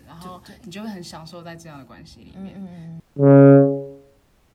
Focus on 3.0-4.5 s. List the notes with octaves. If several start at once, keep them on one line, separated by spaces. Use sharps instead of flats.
C#3